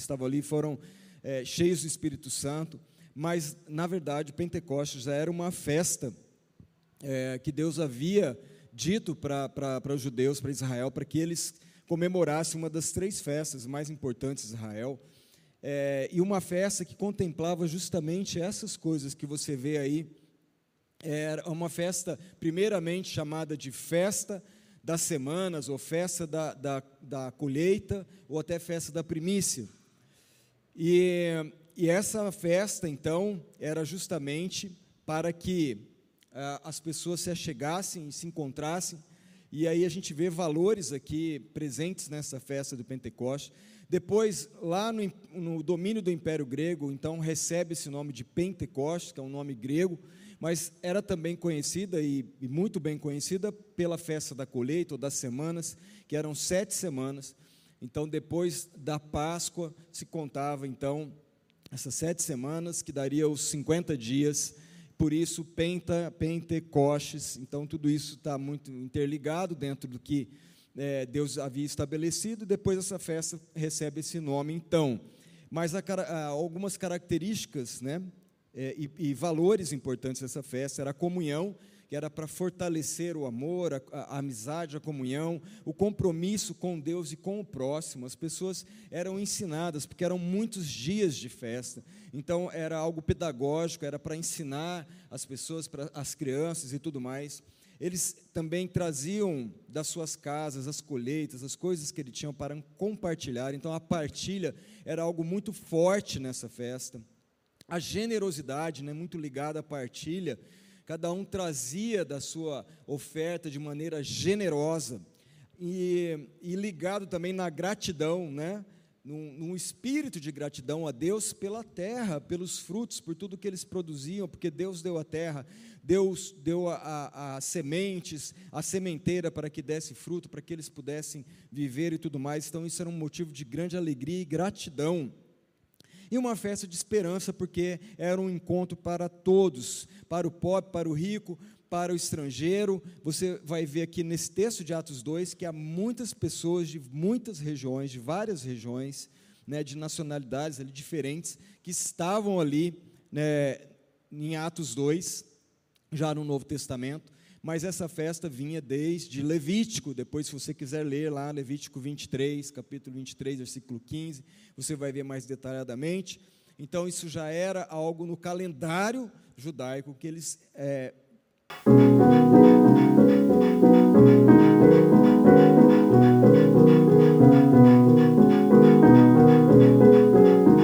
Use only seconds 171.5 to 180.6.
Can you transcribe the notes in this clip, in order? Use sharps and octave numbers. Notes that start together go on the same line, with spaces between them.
B2 G#3 C#4 G#4
D#3 B3 F#4
F#3 B3 D#4 G#4 B4
C#3 G#3 D#4 F#4
G#3 C#4 B4
F#3 B3 G#4 B4
F#3 B3 D#4 B4
B2 G#3 C#4 G#4
D#3 G#3 D#4 F#4
D#3 F#3 D#4 G#4 B4
G#3 B3 D#4 B4
D#3 G#3 C#4 F#4 B4
G#3 B3 D#4 B4
B2 B3 F#4
D#3 G#3 C#4 B4
D#3 F#3 B3
D#3 B3 G#4
C#3 B3 G#4 B4
B2 B3 F#4 B4
D#3 B3 F#4
G#3 C#4 F#4
D#3 G#3 B3 F#4 B4
B2 B3 D#4
D#3 B3 F#4
B2 G#3 C#4 G#4 B4
G#3 B3 G#4 B4
F#3 C#4 G#4 B4
D#3 G#3 D#4 F#4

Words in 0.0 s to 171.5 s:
estavam ali foram é, cheios do Espírito Santo, mas na verdade o Pentecostes já era uma festa é, que Deus havia dito para os judeus, para Israel, para que eles comemorasse uma das três festas mais importantes de Israel, é, e uma festa que contemplava justamente essas coisas que você vê aí. Era uma festa, primeiramente chamada de Festa das Semanas, ou Festa da, da, da Colheita, ou até Festa da Primícia. E, e essa festa, então, era justamente para que ah, as pessoas se achegassem e se encontrassem e aí a gente vê valores aqui presentes nessa festa do Pentecoste. Depois, lá no, no domínio do Império Grego, então recebe esse nome de Pentecoste, que é um nome grego, mas era também conhecida e, e muito bem conhecida pela festa da colheita ou das semanas, que eram sete semanas. Então, depois da Páscoa, se contava então essas sete semanas, que daria os 50 dias por isso Penta, Pentecostes, então tudo isso está muito interligado dentro do que é, Deus havia estabelecido, depois essa festa recebe esse nome, então. Mas há, há algumas características né, é, e, e valores importantes dessa festa, era a comunhão, que era para fortalecer o amor, a, a, amizade, a comunhão, o compromisso com Deus e com o próximo. As pessoas eram ensinadas, porque eram muitos dias de festa, então era algo pedagógico, era para ensinar as pessoas, para as crianças e tudo mais. Eles também traziam das suas casas as colheitas, as coisas que eles tinham para compartilhar. Então a partilha era algo muito forte nessa festa. A generosidade, né, muito ligada à partilha, cada um trazia da sua oferta de maneira generosa e, e ligado também na gratidão, né? Num, num, espírito de gratidão a Deus pela terra, pelos frutos, por tudo que eles produziam, porque Deus deu a terra, Deus deu a, a, sementes, a sementeira para que desse fruto, para que eles pudessem viver e tudo mais. Então, isso era um motivo de grande alegria e gratidão e uma festa de esperança, porque era um encontro para todos, para o pobre, para o rico, para o estrangeiro. Você vai ver aqui nesse texto de Atos 2 que há muitas pessoas de muitas regiões, de várias regiões, né, de nacionalidades ali diferentes, que estavam ali né, em Atos 2, já no Novo Testamento, mas essa festa vinha desde Levítico, depois se você quiser ler lá, Levítico 23, capítulo 23, versículo 15, você vai ver mais detalhadamente. Então isso já era algo no calendário judaico que eles é,